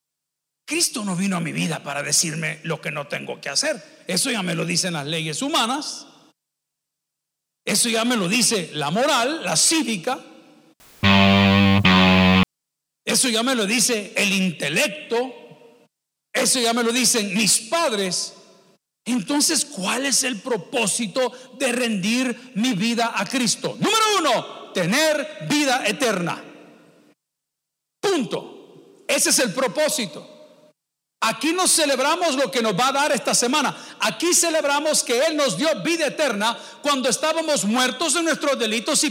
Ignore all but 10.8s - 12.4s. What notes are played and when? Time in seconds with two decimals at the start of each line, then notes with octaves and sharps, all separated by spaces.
11.04 G2
11.85 F#2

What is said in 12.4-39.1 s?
Eso ya me lo dice el intelecto. Eso ya me lo dicen mis padres. Entonces, ¿cuál es el propósito de rendir mi vida a Cristo? Número uno, tener vida eterna. Punto. Ese es el propósito. Aquí nos celebramos lo que nos va a dar esta semana. Aquí celebramos que Él nos dio vida eterna cuando estábamos muertos en nuestros delitos y